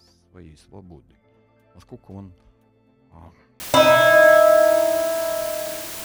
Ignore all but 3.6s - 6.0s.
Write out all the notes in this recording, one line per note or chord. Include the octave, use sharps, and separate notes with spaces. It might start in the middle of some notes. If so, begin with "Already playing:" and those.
D#4 E4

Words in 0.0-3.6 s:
с своей свободой. Насколько он а,